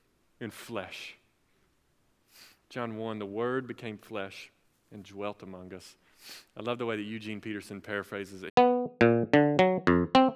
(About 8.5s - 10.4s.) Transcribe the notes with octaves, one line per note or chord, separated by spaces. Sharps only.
B3
A#2
D3
F#3
F2
C4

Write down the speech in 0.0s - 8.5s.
in flesh. John 1 the Word became flesh and dwelt among us. I love the way that Eugene Peterson paraphrases it.